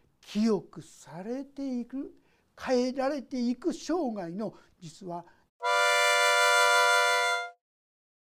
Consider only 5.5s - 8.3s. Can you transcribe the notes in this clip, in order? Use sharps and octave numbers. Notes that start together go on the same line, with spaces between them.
B4 D5 F5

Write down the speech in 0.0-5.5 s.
清くされていく変えられていく生涯の実は